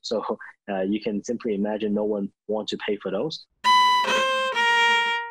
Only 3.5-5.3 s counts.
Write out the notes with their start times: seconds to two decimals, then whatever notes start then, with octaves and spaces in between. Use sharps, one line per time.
3.65 B5
4.06 C5
4.55 A#4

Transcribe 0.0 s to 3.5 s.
So uh, you can simply imagine no one wants to pay for those.